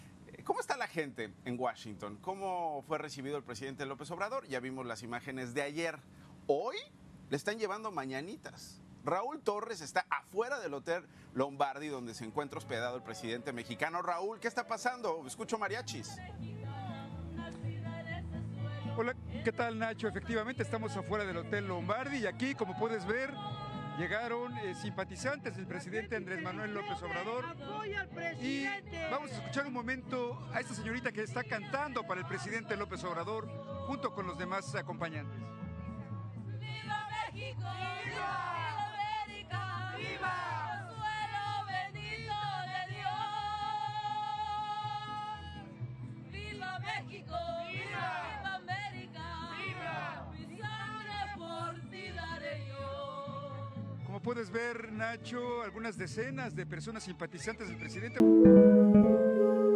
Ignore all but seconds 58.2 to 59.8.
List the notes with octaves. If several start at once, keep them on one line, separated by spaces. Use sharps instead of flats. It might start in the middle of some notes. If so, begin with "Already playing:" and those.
Already playing: A3 E4
G3 B4
G#3
G#4
G#3
A3 C5
G#4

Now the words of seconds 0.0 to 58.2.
¿Cómo está la gente en Washington? ¿Cómo fue recibido el presidente López Obrador? Ya vimos las imágenes de ayer. Hoy le están llevando mañanitas. Raúl Torres está afuera del Hotel Lombardi donde se encuentra hospedado el presidente mexicano. Raúl, ¿qué está pasando? Escucho mariachis. ¿Qué tal Nacho? Efectivamente estamos afuera del Hotel Lombardi y aquí, como puedes ver, llegaron eh, simpatizantes del presidente Andrés Manuel López Obrador. Y vamos a escuchar un momento a esta señorita que está cantando para el presidente López Obrador junto con los demás acompañantes. ¡Viva México! ¡Viva América! ¡Viva! Puedes ver, Nacho, algunas decenas de personas simpatizantes del presidente.